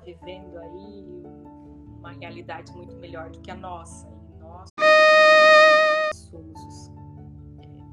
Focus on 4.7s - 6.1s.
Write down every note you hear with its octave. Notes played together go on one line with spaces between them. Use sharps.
D#5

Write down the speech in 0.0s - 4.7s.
vivendo aí uma realidade muito melhor do que a nossa. E nós